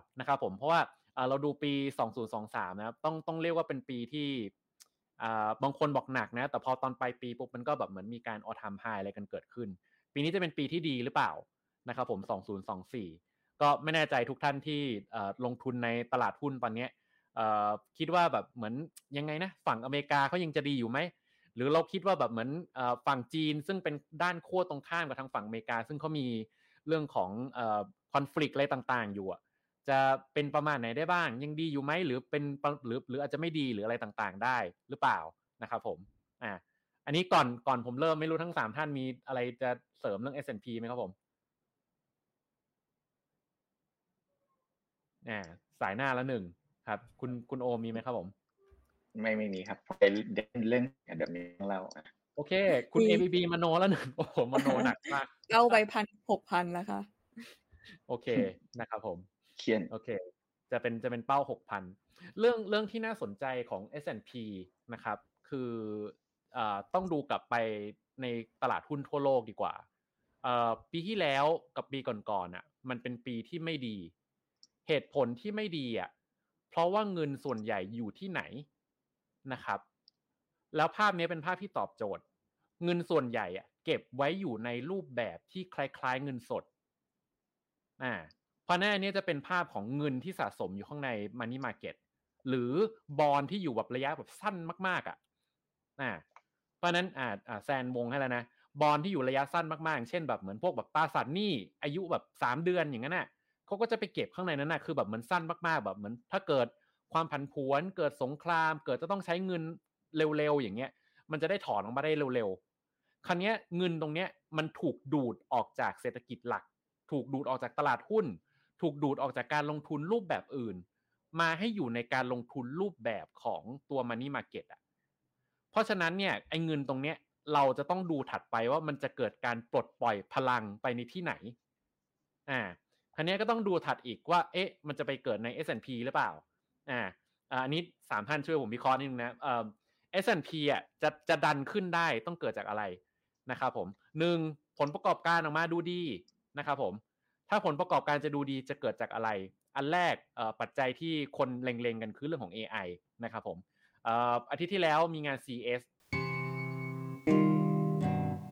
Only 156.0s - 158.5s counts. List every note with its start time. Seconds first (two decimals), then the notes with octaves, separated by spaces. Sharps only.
156.13 C3 E3 C#7
157.27 C3 D#3 G3 F4
158.01 G2 B2 C4